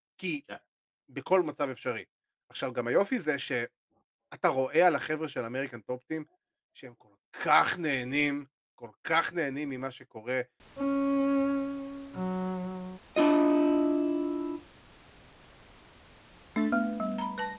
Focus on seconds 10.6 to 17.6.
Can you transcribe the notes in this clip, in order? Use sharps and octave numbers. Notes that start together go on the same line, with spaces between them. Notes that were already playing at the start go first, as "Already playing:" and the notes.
C#4
F#3
D4 E4 F4 D#5
A3 D4 E5 A6
A3 B3
G3
A#5 B5
B4 A5 A#6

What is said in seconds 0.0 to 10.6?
כי כן. בכל מצב אפשרי. עכשיו גם היופי זה שאתה רואה על החבר'ה של American Top Team שהם כל כך נהנים, כל כך נהנים ממה שקורה.